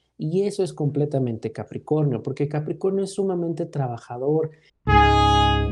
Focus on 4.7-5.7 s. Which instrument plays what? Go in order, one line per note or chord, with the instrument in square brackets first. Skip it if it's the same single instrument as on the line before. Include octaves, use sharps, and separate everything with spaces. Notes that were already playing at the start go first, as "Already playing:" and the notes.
[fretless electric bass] C#2 G#2 [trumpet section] G#4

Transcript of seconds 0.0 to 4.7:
Y eso es completamente Capricornio, porque Capricornio es sumamente trabajador,